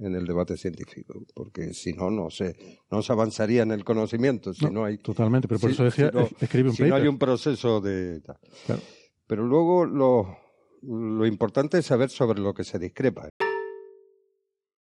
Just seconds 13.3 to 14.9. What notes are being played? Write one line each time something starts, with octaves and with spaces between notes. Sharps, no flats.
G4 A4 A#5 A6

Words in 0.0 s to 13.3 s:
en el debate científico, porque si no, no se, no se avanzaría en el conocimiento, si no, No, hay... totalmente, pero por si- eso decía, si no- es- escribe un si no hay un proceso de... Claro. Pero luego lo, lo importante es saber sobre lo que se discrepa,